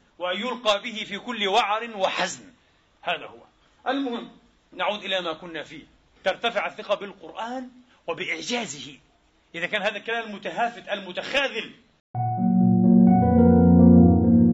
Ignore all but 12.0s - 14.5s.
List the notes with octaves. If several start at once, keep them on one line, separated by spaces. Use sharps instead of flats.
A#2 F#5
F#3 A#3
A#2
F#3 A#3
F2 F#5
B4
F3 A#3
A#4
F2
F3 A#3
G#2
F3 A#3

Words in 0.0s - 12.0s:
وأن يلقى به في كل وعر وحزن. هذا هو. المهم نعود إلى ما كنا فيه. ترتفع الثقة بالقرآن وبإعجازه. إذا كان هذا الكلام المتهافت المتخاذل